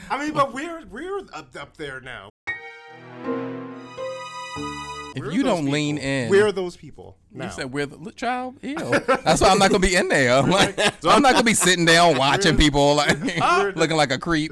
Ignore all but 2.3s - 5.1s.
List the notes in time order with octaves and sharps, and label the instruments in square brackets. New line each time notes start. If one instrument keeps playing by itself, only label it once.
[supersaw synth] A#4 G5 [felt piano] A#6 C#7
[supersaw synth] B2 E3
[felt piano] C4 A#4
[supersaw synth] B5 D#6
[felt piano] C5
D2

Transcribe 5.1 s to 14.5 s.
We're you don't lean in- We're those people. Now. You said we're the child. Ew. That's why I'm not gonna be in there. Like, I'm not gonna be sitting down watching people like looking like a creep.